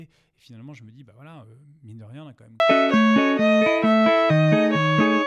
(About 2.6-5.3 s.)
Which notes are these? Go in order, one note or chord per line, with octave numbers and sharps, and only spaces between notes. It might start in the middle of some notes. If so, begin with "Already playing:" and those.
Already playing: E5
C#4 F#4 A4 D#5
A3 C#5
C#4 F#4 A4 D#5
A3 D#5
E4 A4
A3 E5
E4 A4
D#3 D#5
A3 D#4 G#4
D#3 C#5
A3 D#4 G#4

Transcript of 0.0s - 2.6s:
et finalement je me dis, bah voilà, euh, mine de rien, on a quand même